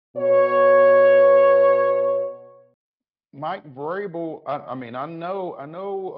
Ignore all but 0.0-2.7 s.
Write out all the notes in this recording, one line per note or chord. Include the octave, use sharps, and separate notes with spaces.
B2 C#5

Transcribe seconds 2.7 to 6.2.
Mike Vrabel. I, I mean, I know, I know.